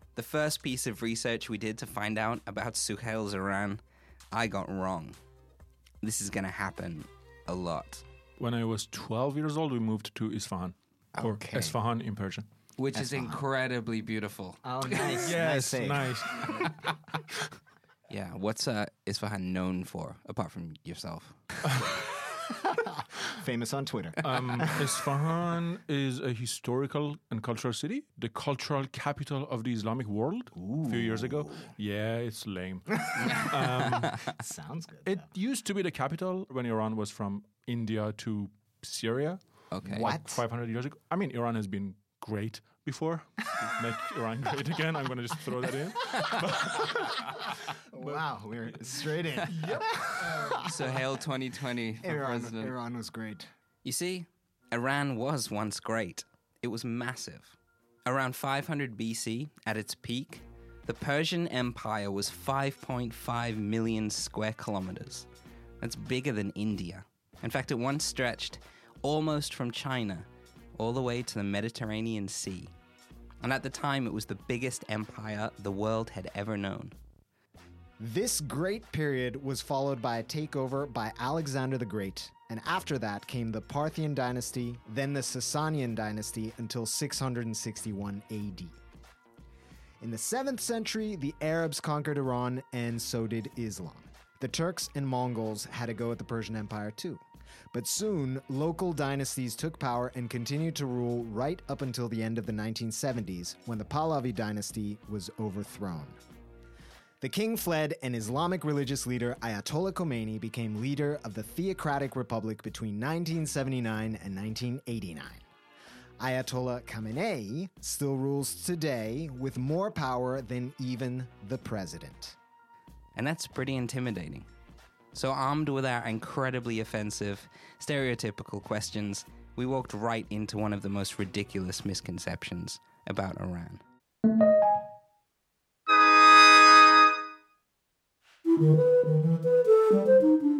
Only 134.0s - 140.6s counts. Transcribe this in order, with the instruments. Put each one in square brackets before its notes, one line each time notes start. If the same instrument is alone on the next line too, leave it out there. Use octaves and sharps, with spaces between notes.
[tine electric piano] A3
D#5
G#5
[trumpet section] D#4 G#4 B4 D#6
[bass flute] E4
D#3
B4
D#3
E3
B4
A4
G3
C5
D#4
D4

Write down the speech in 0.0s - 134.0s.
The first piece of research we did to find out about Suhail's Iran, I got wrong. This is gonna happen a lot. When I was 12 years old, we moved to Isfahan. Or Okay. Isfahan in Persian. Which is incredibly beautiful. oh, nice. nice. nice. Yeah, what's uh, Isfahan known for, apart from yourself? Famous on Twitter. Um, Isfahan is a historical and cultural city, the cultural capital of the Islamic world. A few years ago. Yeah, it's lame. Sounds good. It used to be the capital when Iran was from India to Syria. Okay. What? 500 years ago. I mean, Iran has been great before. Make Iran great again. I'm going to just throw that in. wow, we're straight in. Um, so, hail 2020 for Iran, president. Iran was great. You see, Iran was once great. It was massive. Around 500 BC, at its peak, the Persian Empire was 5.5 million square kilometers. That's bigger than India. In fact, it once stretched almost from China all the way to the Mediterranean Sea. And at the time, it was the biggest empire the world had ever known. This great period was followed by a takeover by Alexander the Great, and after that came the Parthian dynasty, then the Sasanian dynasty until 661 AD. In the 7th century, the Arabs conquered Iran, and so did Islam. The Turks and Mongols had a go at the Persian Empire too. But soon, local dynasties took power and continued to rule right up until the end of the 1970s when the Pahlavi dynasty was overthrown. The king fled, and Islamic religious leader Ayatollah Khomeini became leader of the Theocratic Republic between 1979 and 1989. Ayatollah Khamenei still rules today with more power than even the president. And that's pretty intimidating. So, armed with our incredibly offensive, stereotypical questions, we walked right into one of the most ridiculous misconceptions about Iran.